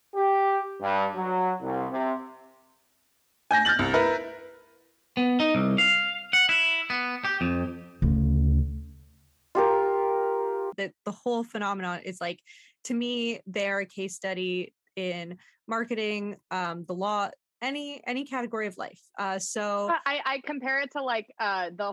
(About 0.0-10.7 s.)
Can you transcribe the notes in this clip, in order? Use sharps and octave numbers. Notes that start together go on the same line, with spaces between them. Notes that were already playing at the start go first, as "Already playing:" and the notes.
G4
G2
F#3
C2
C3
G#5 G6 A#6
F6 G6 A6 F#7
C2
E4 A#4 B4
B3
D#4
C2
F5
F#5
E4
B3
G4
F2
D2 C#3
F4 G4 A#4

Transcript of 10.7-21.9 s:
that the whole phenomenon is like to me they're a case study in marketing um, the law any any category of life uh, so I, I compare it to like uh, the